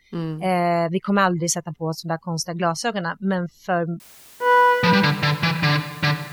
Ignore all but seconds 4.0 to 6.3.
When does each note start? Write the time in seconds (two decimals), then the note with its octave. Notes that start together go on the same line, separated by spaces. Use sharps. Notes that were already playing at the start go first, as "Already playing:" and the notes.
4.42 B4
4.84 F3
4.93 G3
5.03 D3
5.23 D3
5.43 E3
5.63 D3
6.03 D3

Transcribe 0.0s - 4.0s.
Mm. Eh, vi kommer aldrig sätta på oss de där konstiga glasögonen. Men för